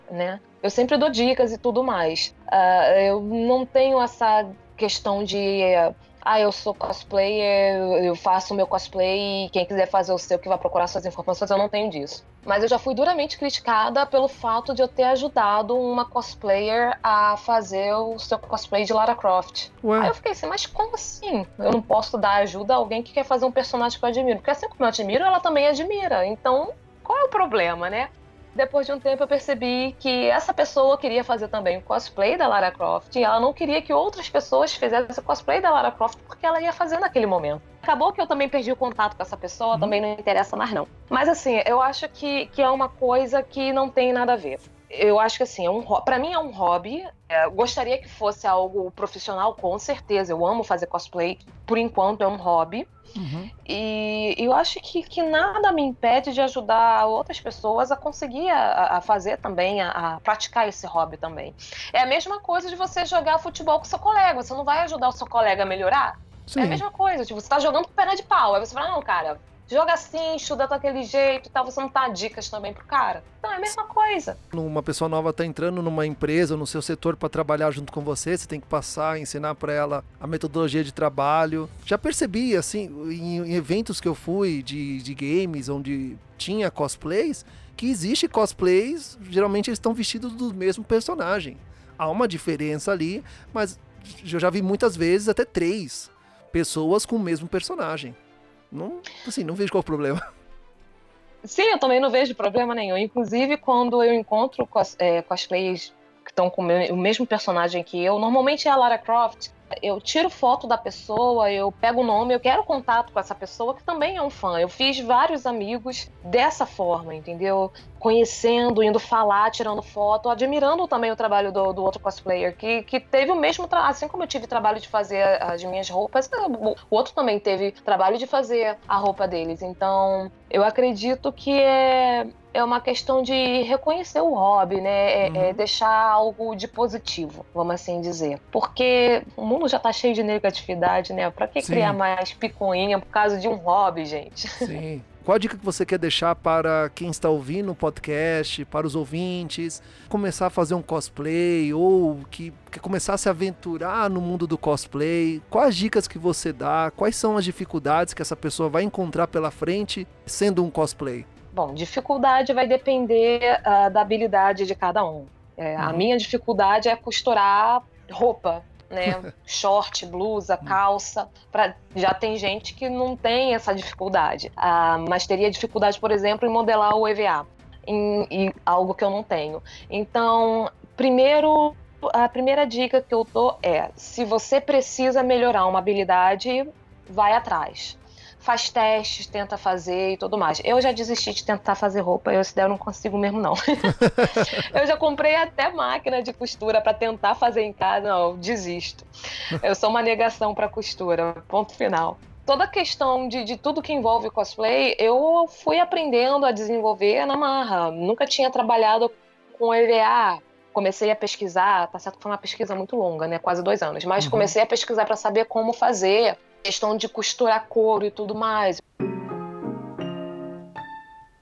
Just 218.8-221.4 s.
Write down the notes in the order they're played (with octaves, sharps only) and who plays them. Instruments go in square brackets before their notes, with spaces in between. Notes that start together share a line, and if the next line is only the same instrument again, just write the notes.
[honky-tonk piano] C3 F#3 G3 A3 D#7
F3 G#4 D#6
C3 G#3 A#3 D#4
C#3 F3 D#5 F7
A5 A6